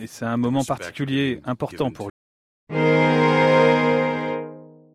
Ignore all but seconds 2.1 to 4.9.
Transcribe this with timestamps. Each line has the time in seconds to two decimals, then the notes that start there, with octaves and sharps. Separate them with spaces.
2.71 D#3 B3 G#4 A#4 C5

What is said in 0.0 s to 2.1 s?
et c'est un moment particulier, important pour